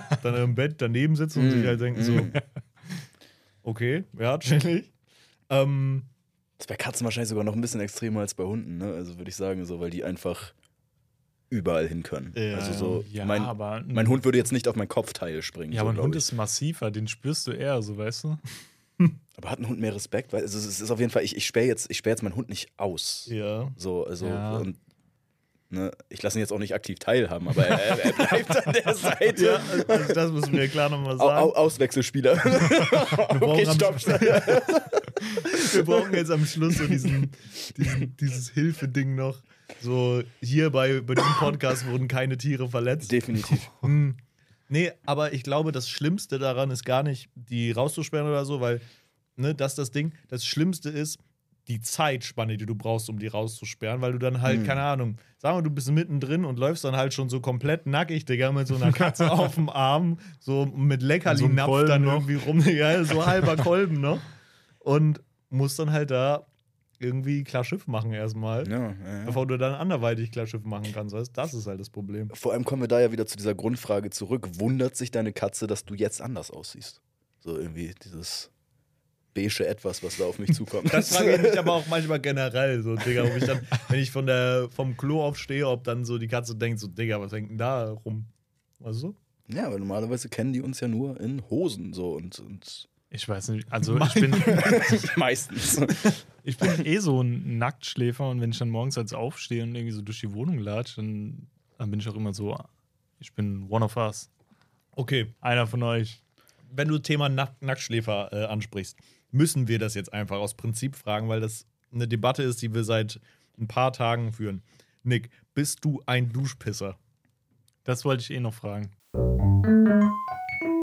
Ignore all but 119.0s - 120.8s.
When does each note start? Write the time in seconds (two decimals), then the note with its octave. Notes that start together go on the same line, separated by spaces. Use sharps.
119.14 B1
119.39 G2
119.64 A3
119.86 G#3
120.01 C6
120.28 F#5
120.49 C#7
120.62 E4